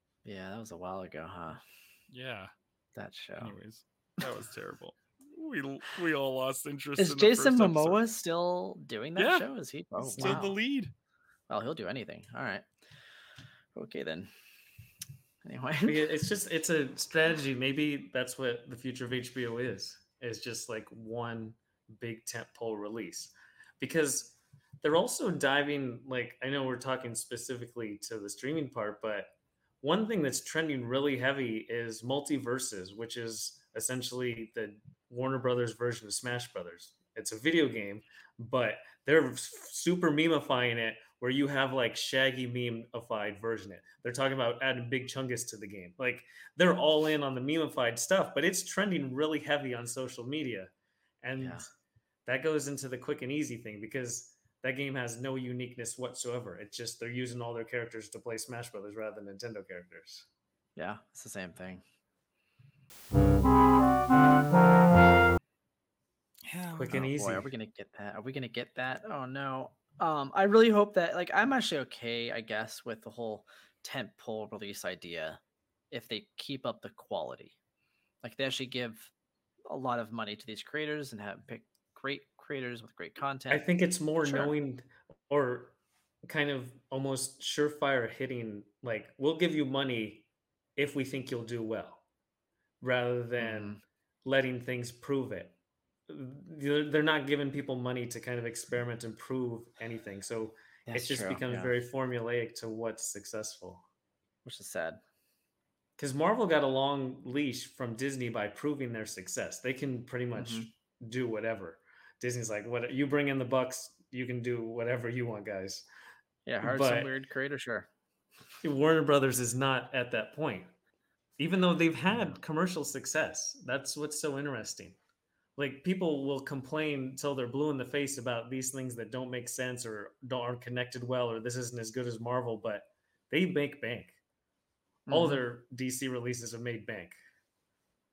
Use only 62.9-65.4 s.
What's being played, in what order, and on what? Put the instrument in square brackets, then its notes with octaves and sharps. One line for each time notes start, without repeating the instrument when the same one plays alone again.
[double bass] C2 C#3 [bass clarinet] G2
[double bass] C3 [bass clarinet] C4 [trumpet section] G#4 B5
[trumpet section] F#4 D5
[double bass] D3 [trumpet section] G3 F4 F#5 [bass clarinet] C4
[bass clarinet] F3 [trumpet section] E4 F#4 A#4
[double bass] F2 [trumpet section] A#4 F5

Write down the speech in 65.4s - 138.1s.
Yeah. Quick Oh, and easy. Boy, are we gonna get that? Are we gonna get that? Oh no. Um, I really hope that like I'm actually okay, I guess, with the whole tentpole release idea if they keep up the quality. Like they actually give a lot of money to these creators and have pick great creators with great content. I think it's more Sure. knowing or kind of almost surefire hitting like we'll give you money if we think you'll do well rather than Mm-hmm. letting things prove it they're not giving people money to kind of experiment and prove anything so That's it just true, becomes yeah. very formulaic to what's successful which is sad. because marvel got a long leash from disney by proving their success they can pretty much Mm-hmm. do whatever disney's like what you bring in the bucks you can do whatever you want guys Yeah, hard But- some weird creator, sure. Warner Brothers is not at that point. Even though they've had commercial success. That's what's so interesting. Like people will complain till they're blue in the face about these things that don't make sense or don't aren't connected well or this isn't as good as Marvel, but they make bank. All Mhm. their DC releases have made bank.